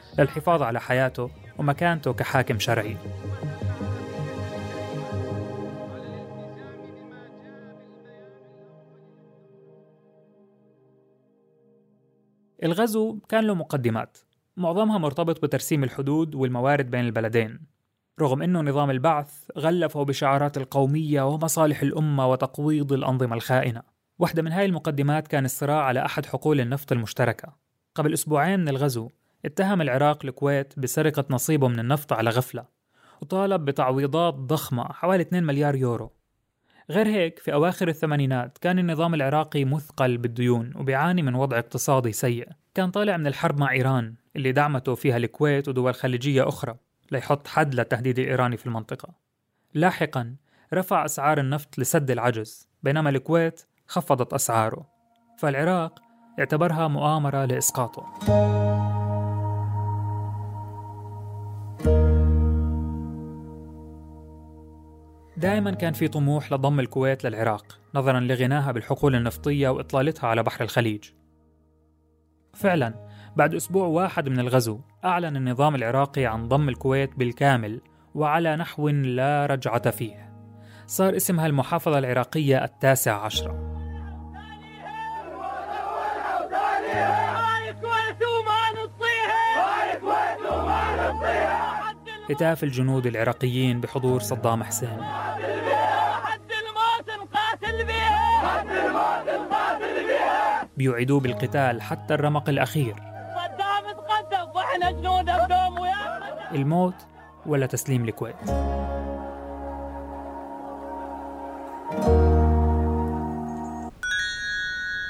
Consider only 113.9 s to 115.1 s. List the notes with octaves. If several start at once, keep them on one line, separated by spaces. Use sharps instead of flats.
F#6
G#6
A#6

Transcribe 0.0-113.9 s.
للحفاظ على حياته ومكانته كحاكم شرعي. الغزو كان له مقدمات. معظمها مرتبط بترسيم الحدود والموارد بين البلدين. رغم أنه نظام البعث غلفه بشعارات القومية ومصالح الأمة وتقويض الأنظمة الخائنة. واحدة من هاي المقدمات كان الصراع على أحد حقول النفط المشتركة. قبل أسبوعين من الغزو اتهم العراق الكويت بسرقة نصيبه من النفط على غفلة وطالب بتعويضات ضخمة حوالي 2 مليار يورو. غير هيك في أواخر الثمانينات كان النظام العراقي مثقل بالديون وبيعاني من وضع اقتصادي سيء. كان طالع من الحرب مع إيران اللي دعمته فيها الكويت ودول خليجية أخرى ليحط حد للتهديد الإيراني في المنطقة. لاحقا رفع أسعار النفط لسد العجز بينما الكويت خفضت أسعاره. فالعراق اعتبرها مؤامرة لإسقاطه. دائما كان في طموح لضم الكويت للعراق نظرا لغناها بالحقول النفطية وإطلالتها على بحر الخليج. فعلا بعد أسبوع واحد من الغزو أعلن النظام العراقي عن ضم الكويت بالكامل وعلى نحو لا رجعة فيه. صار اسمها المحافظة العراقية التاسع عشرة. هتاف الجنود العراقيين بحضور صدام حسين. بيوعدوه بالقتال حتى الرمق الأخير. صدام تقدم وإحنا جنود بدوم الموت ولا تسليم الكويت